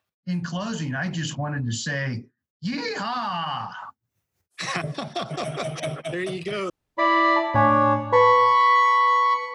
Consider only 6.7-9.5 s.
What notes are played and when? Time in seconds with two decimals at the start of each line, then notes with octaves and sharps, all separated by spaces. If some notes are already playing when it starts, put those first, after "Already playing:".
6.98 E4 D5 B5
7.36 A5
7.54 A2 D4 C#5 G#5
8.12 B4 A5 B5 C#6